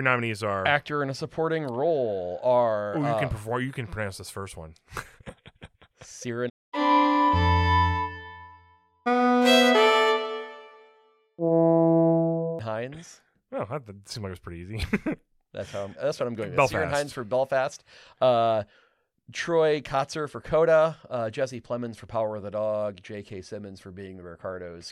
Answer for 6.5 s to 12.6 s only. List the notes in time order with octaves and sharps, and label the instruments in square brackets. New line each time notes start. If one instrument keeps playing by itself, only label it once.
[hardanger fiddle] C4 D4 [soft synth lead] B5
[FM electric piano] F2 [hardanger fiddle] A4
[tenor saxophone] B3
[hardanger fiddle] C5 E5
[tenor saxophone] A4 [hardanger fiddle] D5
[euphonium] E3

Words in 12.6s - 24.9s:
Hinds. Oh, that, seemed like it was pretty easy. That's how I'm, that's what I'm going with. Belfast. Ciarán Hinds for Belfast. Uh, Troy Kotsur for Coda. Uh, Jesse Plemons for Power of the Dog. J.K. Simmons for Being the Ricardos.